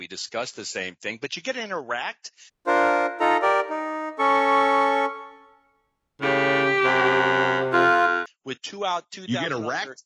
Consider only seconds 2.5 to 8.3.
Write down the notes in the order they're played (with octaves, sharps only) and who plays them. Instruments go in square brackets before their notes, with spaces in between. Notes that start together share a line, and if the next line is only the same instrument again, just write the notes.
[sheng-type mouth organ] D4 F4 A#4 C5
D#4 F4 A4 A#5
G4 A#4 D5
D#4
C#4 A4 C#6
[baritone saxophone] A2 [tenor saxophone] C#3 [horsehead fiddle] G4
[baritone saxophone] F#2 [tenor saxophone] C3
[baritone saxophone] F2 [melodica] F4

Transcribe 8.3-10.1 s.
with two out, two. You get erect?